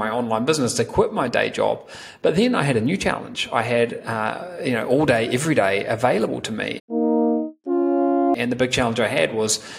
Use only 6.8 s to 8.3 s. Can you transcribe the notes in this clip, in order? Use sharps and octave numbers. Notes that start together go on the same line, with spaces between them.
A#3 D#4
C#4 F4